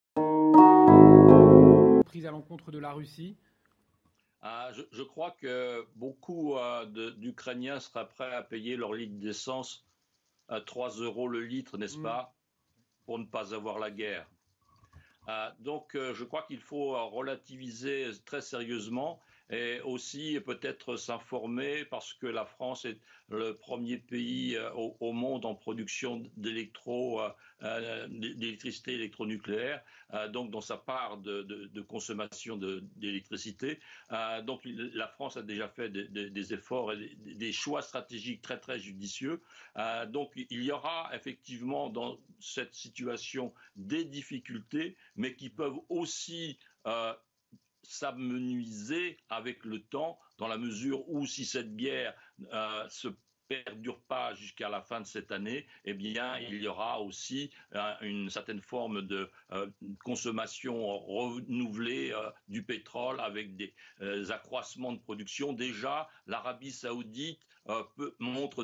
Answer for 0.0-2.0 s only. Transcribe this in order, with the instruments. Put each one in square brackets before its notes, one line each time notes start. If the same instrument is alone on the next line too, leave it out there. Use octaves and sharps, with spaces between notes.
[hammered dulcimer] D#3
D#4 F#4
[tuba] G#1 [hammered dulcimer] E4
[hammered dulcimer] A3 C4